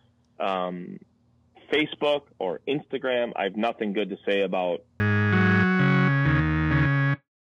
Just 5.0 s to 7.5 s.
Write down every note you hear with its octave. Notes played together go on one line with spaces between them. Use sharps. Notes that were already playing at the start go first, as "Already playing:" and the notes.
Already playing: G#2
F#3
C#3
D#2
C#3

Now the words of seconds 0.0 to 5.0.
um, Facebook or Instagram. I have nothing good to say about